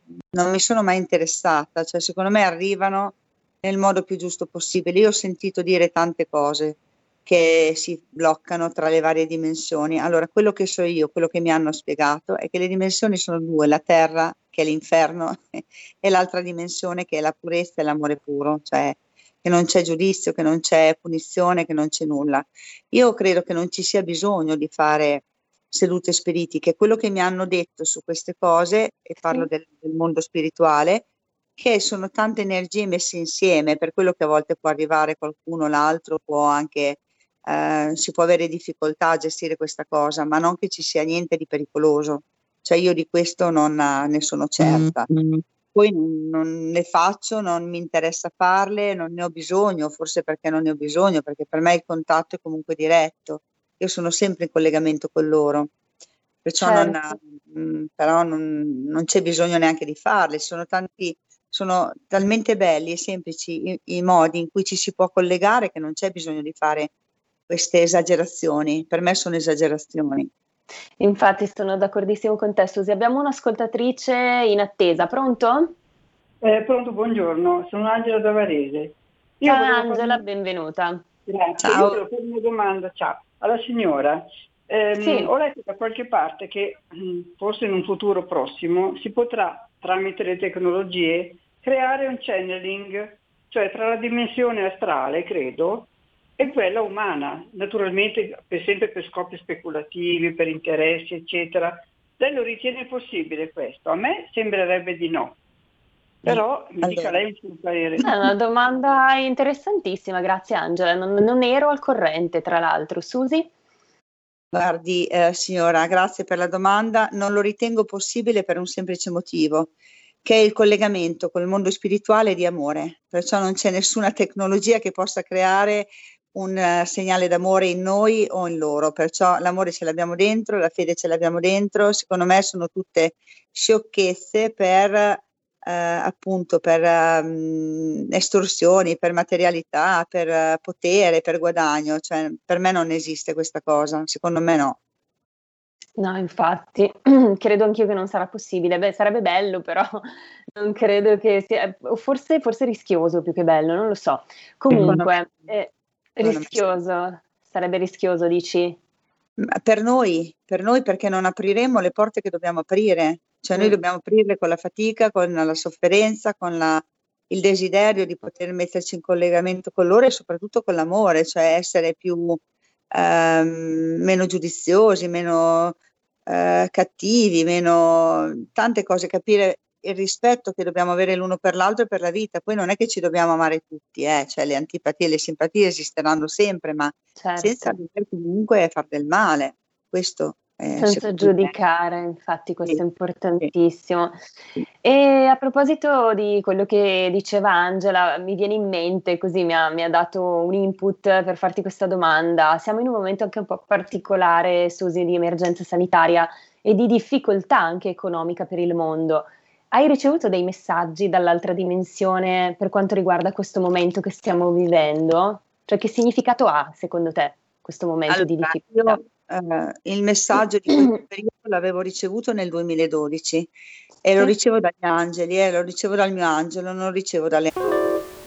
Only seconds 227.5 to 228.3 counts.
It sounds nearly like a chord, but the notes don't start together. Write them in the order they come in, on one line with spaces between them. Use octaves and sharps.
F#4 C5 G#4 E4 D5